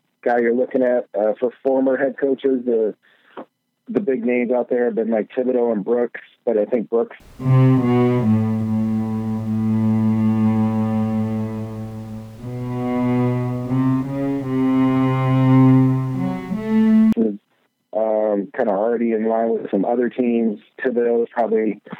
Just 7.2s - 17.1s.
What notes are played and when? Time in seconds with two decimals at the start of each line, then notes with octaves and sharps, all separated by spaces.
7.42 C3
7.83 B2
8.25 A2
8.67 A2
9.50 A2
12.40 B2
13.65 C3
14.06 C#3
14.48 C3
16.14 F#3
16.55 A3